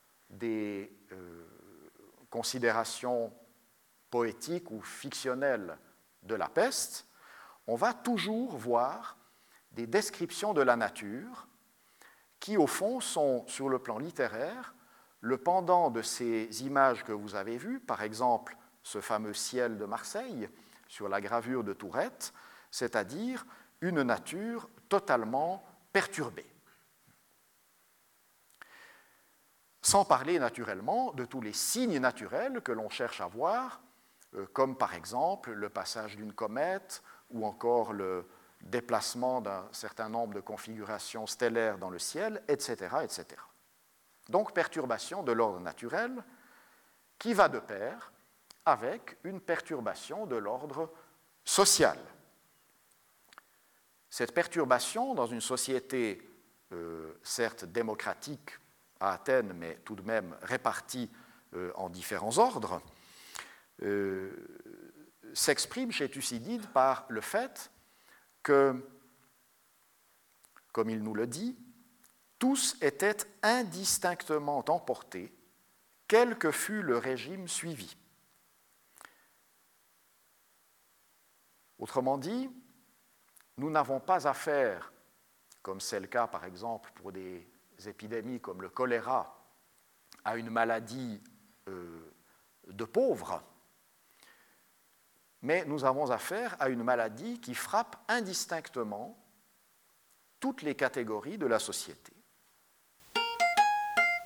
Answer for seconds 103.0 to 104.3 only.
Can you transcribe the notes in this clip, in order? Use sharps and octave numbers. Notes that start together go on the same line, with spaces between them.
A#4
F5
G#5
F5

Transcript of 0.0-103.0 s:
des euh, considérations poétiques ou fictionnelles de la peste, on va toujours voir des descriptions de la nature qui, au fond, sont, sur le plan littéraire, le pendant de ces images que vous avez vues, par exemple ce fameux ciel de Marseille sur la gravure de Tourette, c'est-à-dire une nature totalement perturbée. Sans parler naturellement de tous les signes naturels que l'on cherche à voir, euh, comme par exemple le passage d'une comète ou encore le déplacement d'un certain nombre de configurations stellaires dans le ciel, etc. etc. Donc perturbation de l'ordre naturel qui va de pair avec une perturbation de l'ordre social. Cette perturbation dans une société euh, certes démocratique à Athènes, mais tout de même répartie euh, en différents ordres, euh, s'exprime chez Thucydide par le fait que, comme il nous le dit, tous étaient indistinctement emportés, quel que fût le régime suivi. Autrement dit, nous n'avons pas affaire, comme c'est le cas par exemple pour des épidémies comme le choléra, à une maladie euh, de pauvres, mais nous avons affaire à une maladie qui frappe indistinctement toutes les catégories de la société.